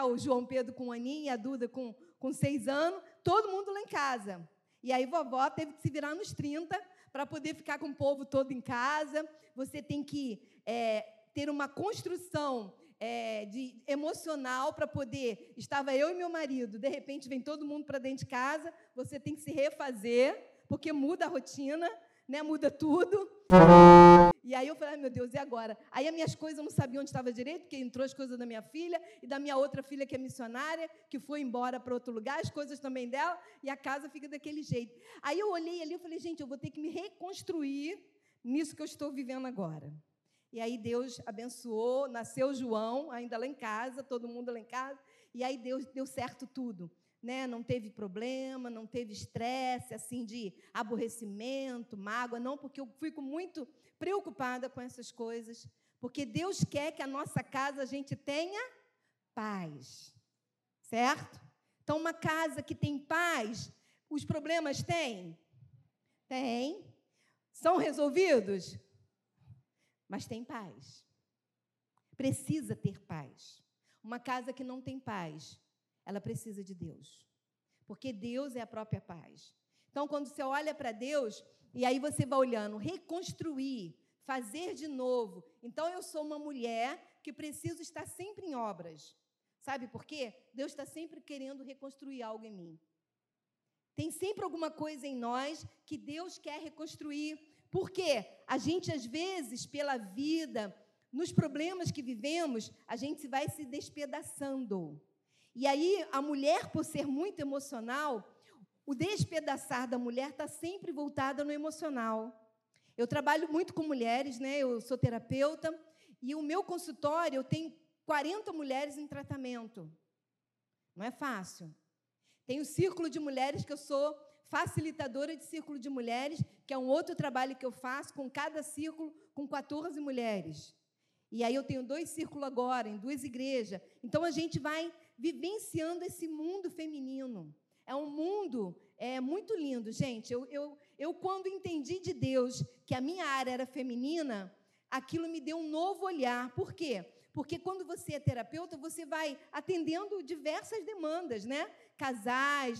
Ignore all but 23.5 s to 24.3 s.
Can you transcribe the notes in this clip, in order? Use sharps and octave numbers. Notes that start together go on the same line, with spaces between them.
F#3
E3
F3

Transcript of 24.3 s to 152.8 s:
E aí eu falei, meu Deus, e agora? Aí as minhas coisas eu não sabia onde estava direito, porque entrou as coisas da minha filha e da minha outra filha que é missionária, que foi embora para outro lugar, as coisas também dela, e a casa fica daquele jeito. Aí eu olhei ali e falei, gente, eu vou ter que me reconstruir nisso que eu estou vivendo agora. E aí Deus abençoou, nasceu João, ainda lá em casa, todo mundo lá em casa, e aí Deus deu certo tudo né, não teve problema, não teve estresse, assim, de aborrecimento, mágoa, não, porque eu fico muito preocupada com essas coisas, porque Deus quer que a nossa casa a gente tenha paz, certo? Então, uma casa que tem paz, os problemas têm? Tem. São resolvidos? Mas tem paz. Precisa ter paz. Uma casa que não tem paz, ela precisa de Deus. Porque Deus é a própria paz. Então, quando você olha para Deus, e aí você vai olhando, reconstruir, fazer de novo. Então, eu sou uma mulher que preciso estar sempre em obras. Sabe por quê? Deus está sempre querendo reconstruir algo em mim. Tem sempre alguma coisa em nós que Deus quer reconstruir. Porque a gente, às vezes, pela vida, nos problemas que vivemos, a gente vai se despedaçando. E aí, a mulher, por ser muito emocional, o despedaçar da mulher está sempre voltada no emocional. Eu trabalho muito com mulheres, né? Eu sou terapeuta e o meu consultório eu tenho 40 mulheres em tratamento. Não é fácil. Tem o círculo de mulheres que eu sou facilitadora de círculo de mulheres, que é um outro trabalho que eu faço com cada círculo com 14 mulheres. E aí eu tenho dois círculos agora, em duas igrejas. Então a gente vai vivenciando esse mundo feminino. É um mundo é, muito lindo, gente. Eu, eu, eu, quando entendi de Deus que a minha área era feminina, aquilo me deu um novo olhar. Por quê? Porque quando você é terapeuta, você vai atendendo diversas demandas, né? Casais,